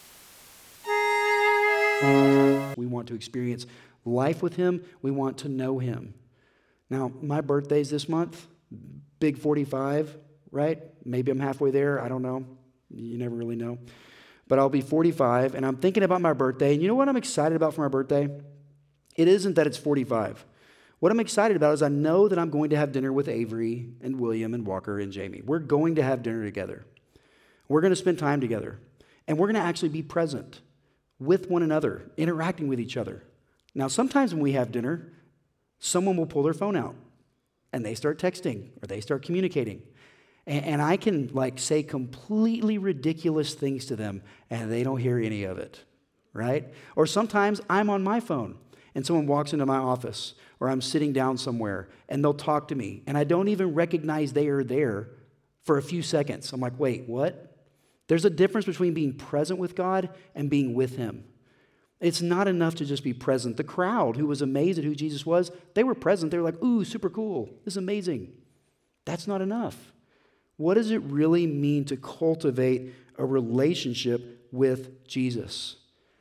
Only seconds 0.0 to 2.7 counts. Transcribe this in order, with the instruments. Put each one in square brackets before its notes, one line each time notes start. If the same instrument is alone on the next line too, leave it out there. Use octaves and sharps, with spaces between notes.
[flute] G#4 [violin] A#5
[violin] E5
[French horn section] C#3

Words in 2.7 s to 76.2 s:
We want to experience life with Him. We want to know Him. Now, my birthday's this month, big 45, right? Maybe I'm halfway there. I don't know. You never really know. But I'll be 45, and I'm thinking about my birthday. And you know what I'm excited about for my birthday? It isn't that it's 45. What I'm excited about is I know that I'm going to have dinner with Avery and William and Walker and Jamie. We're going to have dinner together. We're going to spend time together. And we're going to actually be present with one another, interacting with each other. Now, sometimes when we have dinner, someone will pull their phone out and they start texting or they start communicating. And, I can like say completely ridiculous things to them and they don't hear any of it, right? Or sometimes I'm on my phone and someone walks into my office or I'm sitting down somewhere and they'll talk to me and I don't even recognize they are there for a few seconds. I'm like, wait, what? There's a difference between being present with God and being with Him. It's not enough to just be present. The crowd who was amazed at who Jesus was, they were present. They were like, ooh, super cool. This is amazing. That's not enough. What does it really mean to cultivate a relationship with Jesus?